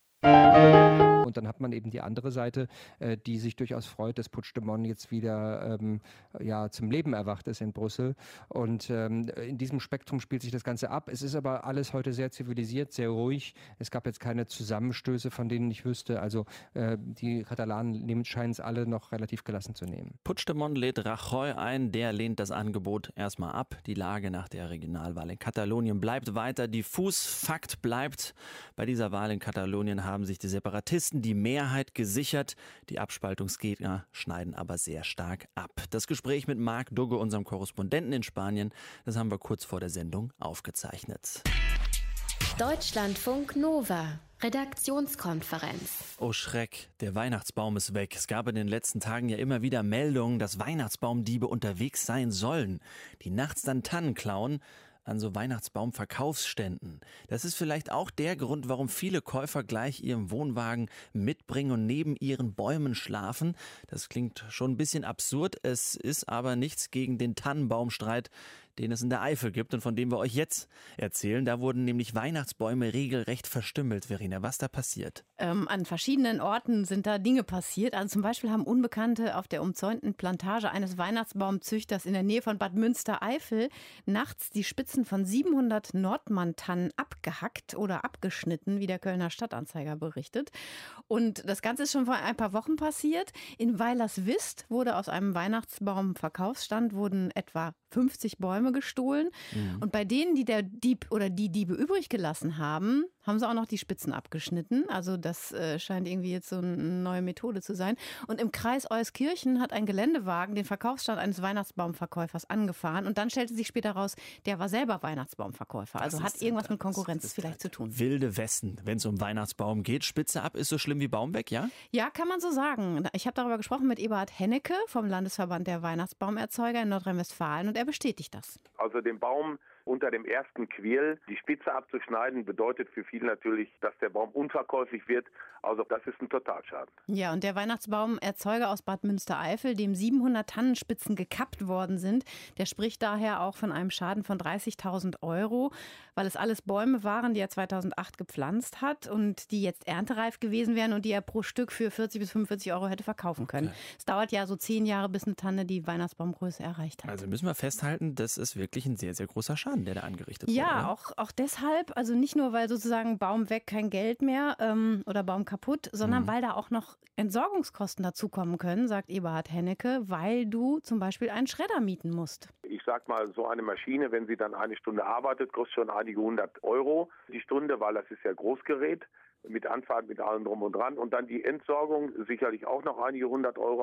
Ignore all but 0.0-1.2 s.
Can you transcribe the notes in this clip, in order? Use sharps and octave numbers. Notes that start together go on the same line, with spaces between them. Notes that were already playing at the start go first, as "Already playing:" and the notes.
D3 F5
G5
F5
D#3 D#5
A#4
G#4
G#4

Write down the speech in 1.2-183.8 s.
Und dann hat man eben die andere Seite, äh, die sich durchaus freut, dass Puigdemont jetzt wieder ähm, ja zum Leben erwacht ist in Brüssel. Und ähm, in diesem Spektrum spielt sich das Ganze ab. Es ist aber alles heute sehr zivilisiert, sehr ruhig. Es gab jetzt keine Zusammenstöße, von denen ich wüsste. Also äh, die Katalanen scheinen es alle noch relativ gelassen zu nehmen. Puigdemont lädt Rajoy ein, der lehnt das Angebot erstmal ab. Die Lage nach der Regionalwahl in Katalonien bleibt weiter diffus. Fakt bleibt, bei dieser Wahl in Katalonien haben sich die Separatisten die Mehrheit gesichert. Die Abspaltungsgegner schneiden aber sehr stark ab. Das Gespräch mit Marc Dugge, unserem Korrespondenten in Spanien. Das haben wir kurz vor der Sendung aufgezeichnet. Deutschlandfunk Nova. Redaktionskonferenz. Oh Schreck, der Weihnachtsbaum ist weg. Es gab in den letzten Tagen ja immer wieder Meldungen, dass Weihnachtsbaumdiebe unterwegs sein sollen, die nachts dann Tannen klauen an so Weihnachtsbaumverkaufsständen. Das ist vielleicht auch der Grund, warum viele Käufer gleich ihren Wohnwagen mitbringen und neben ihren Bäumen schlafen. Das klingt schon ein bisschen absurd. Es ist aber nichts gegen den Tannenbaumstreit, den es in der Eifel gibt und von dem wir euch jetzt erzählen. Da wurden nämlich Weihnachtsbäume regelrecht verstümmelt. Verena, was da passiert? Ähm, an verschiedenen Orten sind da Dinge passiert. Also zum Beispiel haben Unbekannte auf der umzäunten Plantage eines Weihnachtsbaumzüchters in der Nähe von Bad Münstereifel nachts die Spitzen von 700 Nordmann-Tannen abgehackt oder abgeschnitten, wie der Kölner Stadtanzeiger berichtet. Und das Ganze ist schon vor ein paar Wochen passiert. In Weilerswist wurde aus einem Weihnachtsbaumverkaufsstand wurden etwa 50 Bäume gestohlen. Mhm. Und bei denen, die der Dieb oder die Diebe übrig gelassen haben, haben sie auch noch die Spitzen abgeschnitten. Also das äh, scheint irgendwie jetzt so eine neue Methode zu sein. Und im Kreis Euskirchen hat ein Geländewagen den Verkaufsstand eines Weihnachtsbaumverkäufers angefahren. Und dann stellte sich später raus, der war selber Weihnachtsbaumverkäufer. Also hat irgendwas mit Konkurrenz vielleicht zu tun. Wilde Westen, wenn es um Weihnachtsbaum geht. Spitze ab ist so schlimm wie Baum weg, ja? Ja, kann man so sagen. Ich habe darüber gesprochen mit Eberhard Hennecke vom Landesverband der Weihnachtsbaumerzeuger in Nordrhein-Westfalen und er bestätigt das. Also den Baum unter dem ersten Quirl die Spitze abzuschneiden, bedeutet für viele natürlich, dass der Baum unverkäuflich wird. Also das ist ein Totalschaden. Ja, und der Weihnachtsbaumerzeuger aus Bad Münstereifel, dem 700 Tannenspitzen gekappt worden sind, der spricht daher auch von einem Schaden von 30.000 Euro, weil es alles Bäume waren, die er 2008 gepflanzt hat und die jetzt erntereif gewesen wären und die er pro Stück für 40 bis 45 Euro hätte verkaufen können. Okay. Es dauert ja so zehn Jahre, bis eine Tanne die Weihnachtsbaumgröße erreicht hat. Also müssen wir festhalten, das ist wirklich ein sehr, sehr großer Schaden. Schaden, der da angerichtet wurde. Ja, auch, auch deshalb, also nicht nur, weil sozusagen Baum weg kein Geld mehr ähm, oder Baum kaputt, sondern mhm. weil da auch noch Entsorgungskosten dazukommen können, sagt Eberhard Hennecke, weil du zum Beispiel einen Schredder mieten musst. Ich sag mal, so eine Maschine, wenn sie dann eine Stunde arbeitet, kostet schon einige hundert Euro die Stunde, weil das ist ja Großgerät mit Anfahrt, mit allem drum und dran. Und dann die Entsorgung, sicherlich auch noch einige hundert Euro.